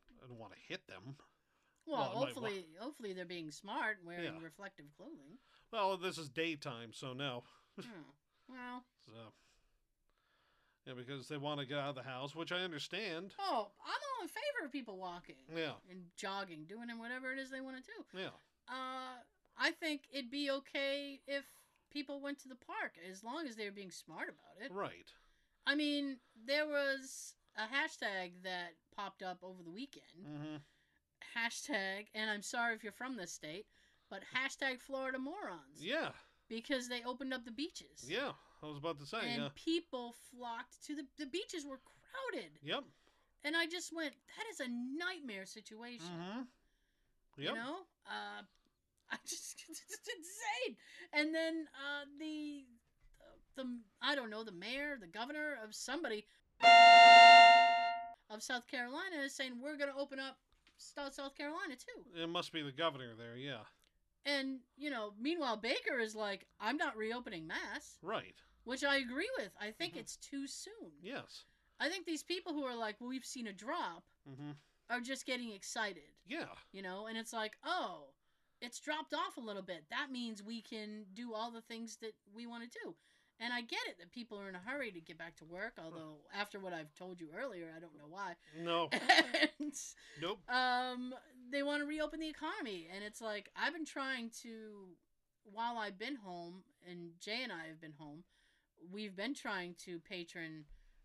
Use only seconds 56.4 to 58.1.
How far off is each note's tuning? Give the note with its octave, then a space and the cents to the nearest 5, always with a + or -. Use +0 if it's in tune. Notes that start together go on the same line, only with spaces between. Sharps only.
F5 +0 A#5 -35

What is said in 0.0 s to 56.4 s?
I don't want to hit them. Well, Well, hopefully, hopefully they're being smart, and wearing Yeah. reflective clothing. Well, this is daytime, so no. Hmm. Well, So, yeah, because they want to get out of the house, which I understand. oh, I'm all in favor of people walking Yeah, and jogging, doing whatever it is they want to do. yeah, Uh, I think it'd be okay if people went to the park as long as they were being smart about it. right. I mean, there was a hashtag that popped up over the weekend. hmm Hashtag, and I'm sorry if you're from this state, but hashtag Florida morons. Yeah, Because they opened up the beaches. yeah. I was about to say, and yeah. people flocked to the the beaches were crowded Yep. and i just went that is a nightmare situation hmm you know uh i just it's insane and then uh the the i don't know the mayor the governor of somebody